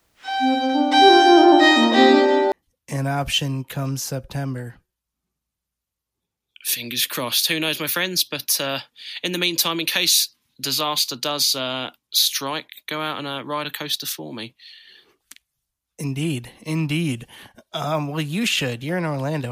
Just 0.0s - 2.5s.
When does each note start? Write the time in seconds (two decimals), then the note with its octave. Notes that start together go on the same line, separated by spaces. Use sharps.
0.25 G5
0.41 C4
0.58 C4
0.74 D4
0.92 G5
1.00 G4
1.09 F4
1.26 F4
1.37 D#4
1.43 F4
1.52 D4
1.60 D#4 D#5
1.77 A#3
1.94 C4 G4
2.11 D4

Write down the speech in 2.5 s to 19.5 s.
an option come September. Fingers crossed. Who knows, my friends? But uh, in the meantime, in case disaster does uh, strike, go out and uh, ride a coaster for me. Indeed, indeed. Um, well, you should. You're in Orlando.